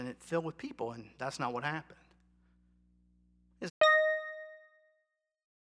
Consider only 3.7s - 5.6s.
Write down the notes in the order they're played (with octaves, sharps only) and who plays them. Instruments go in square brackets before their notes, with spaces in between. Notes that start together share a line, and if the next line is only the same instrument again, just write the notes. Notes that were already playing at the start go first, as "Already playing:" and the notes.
[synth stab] D#5 A#6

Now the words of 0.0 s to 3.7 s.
and it filled with people, and that's not what happened. It's